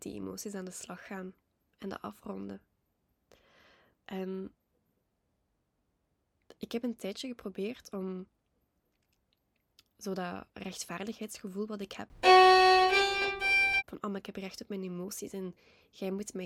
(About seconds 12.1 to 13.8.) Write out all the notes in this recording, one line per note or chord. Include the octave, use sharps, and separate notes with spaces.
F#4
G4
G5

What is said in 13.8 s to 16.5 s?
van, oh, ik heb recht op mijn emoties en jij moet mij